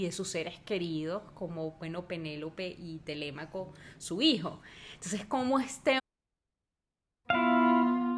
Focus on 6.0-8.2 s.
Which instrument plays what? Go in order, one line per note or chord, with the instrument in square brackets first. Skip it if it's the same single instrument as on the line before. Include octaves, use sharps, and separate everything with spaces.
[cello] B3 F4 [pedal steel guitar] E4 F5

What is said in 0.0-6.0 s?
de sus seres queridos, como bueno Penélope y Telémaco, su hijo. Entonces, como este